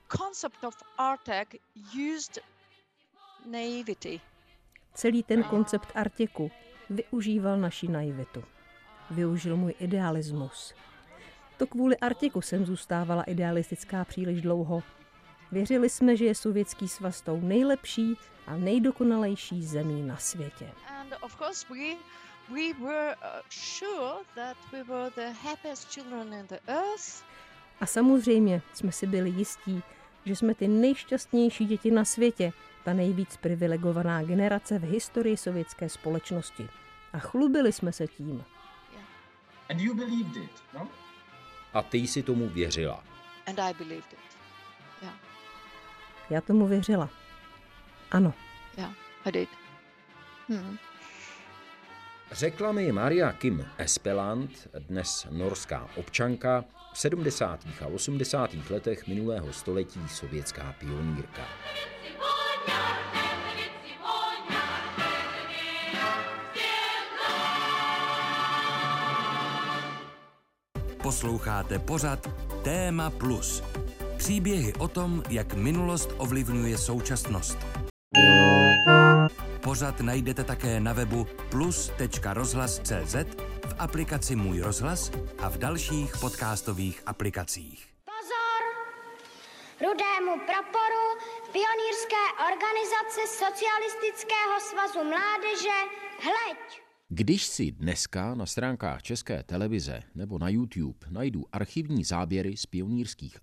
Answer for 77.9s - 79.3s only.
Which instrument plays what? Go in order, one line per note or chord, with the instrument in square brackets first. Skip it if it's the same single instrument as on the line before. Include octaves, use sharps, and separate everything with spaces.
[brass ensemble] G2 C#3 [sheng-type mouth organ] G#5 [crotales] F7
[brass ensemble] D#3 [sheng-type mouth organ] F4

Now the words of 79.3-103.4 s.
Pořad najdete také na webu plus.rozhlas.cz, v aplikaci Můj rozhlas a v dalších podcastových aplikacích. Pozor! Rudému praporu pionýrské organizace Socialistického svazu mládeže hleď! Když si dneska na stránkách České televize nebo na YouTube najdu archivní záběry z pionýrských